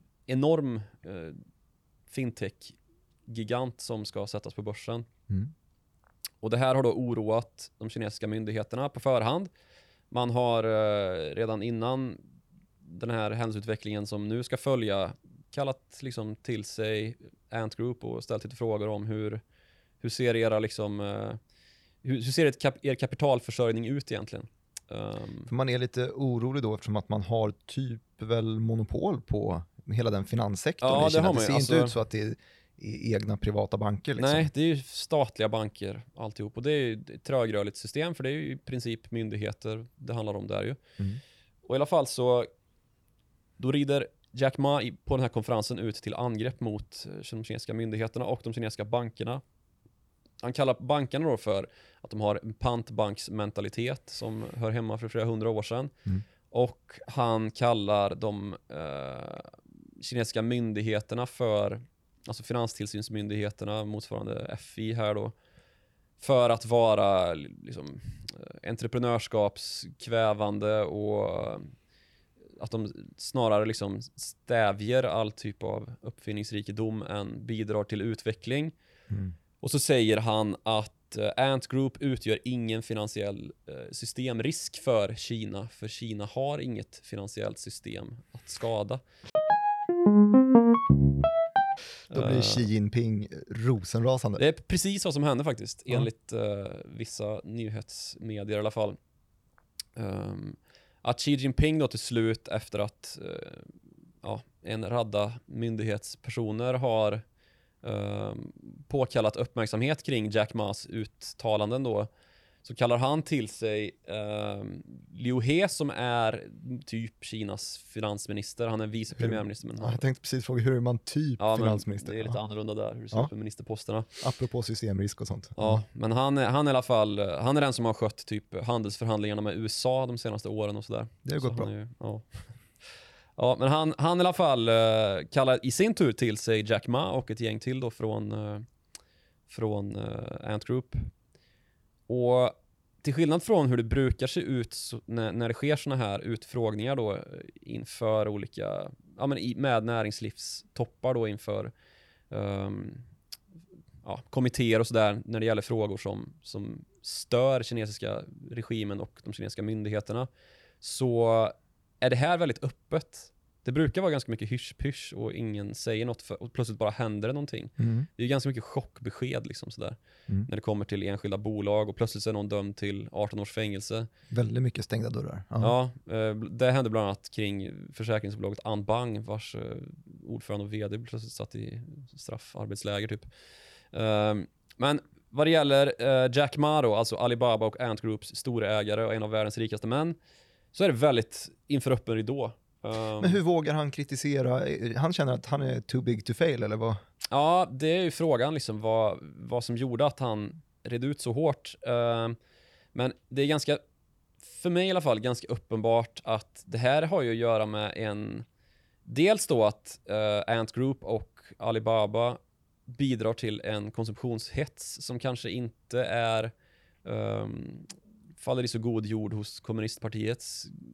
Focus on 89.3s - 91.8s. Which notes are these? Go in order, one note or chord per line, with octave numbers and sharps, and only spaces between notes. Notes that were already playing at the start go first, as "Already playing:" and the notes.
D#5
G#5
F4
G#3
C4
A#3
C#6
C#2
E5
G5